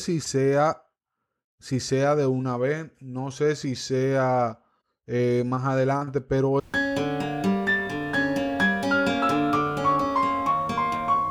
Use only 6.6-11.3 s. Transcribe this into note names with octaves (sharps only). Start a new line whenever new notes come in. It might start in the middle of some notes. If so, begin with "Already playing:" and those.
C#4 G#6
D3
A#3
G3
A#3 A6
D3
C#4 G#6
A#3
G3 G#6
C#4
F6
A#3
E6
D3
D3 D6
C#4
C#6
C#4
C6
A#3
D#2 C#6
A#3
C6
D#2
C#6